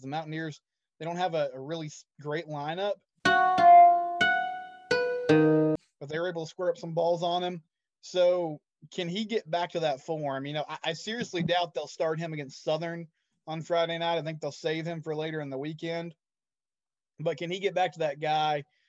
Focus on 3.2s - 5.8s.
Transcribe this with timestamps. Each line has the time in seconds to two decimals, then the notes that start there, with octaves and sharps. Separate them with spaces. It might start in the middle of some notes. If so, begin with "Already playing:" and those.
3.25 F#4
3.58 F4
4.21 F#5
4.91 B4
5.29 D#3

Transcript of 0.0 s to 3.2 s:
the Mountaineers they don't have a, a, really great lineup,